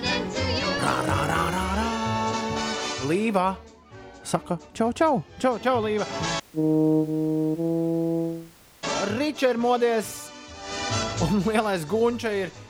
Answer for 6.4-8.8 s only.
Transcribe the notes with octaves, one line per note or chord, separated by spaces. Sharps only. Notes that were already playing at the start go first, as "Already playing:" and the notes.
D#3
D#3
E3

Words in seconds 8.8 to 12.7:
Ričards modies, un lielais gunča ir